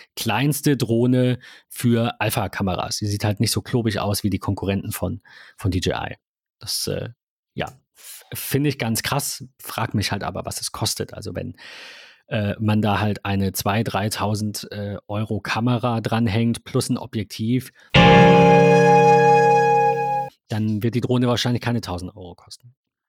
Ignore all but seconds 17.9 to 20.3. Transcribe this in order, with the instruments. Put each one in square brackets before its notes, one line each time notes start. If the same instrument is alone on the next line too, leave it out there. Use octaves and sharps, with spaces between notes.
[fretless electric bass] C#3 F3 G3 [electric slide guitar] A#4 C5 D5 [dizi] G#5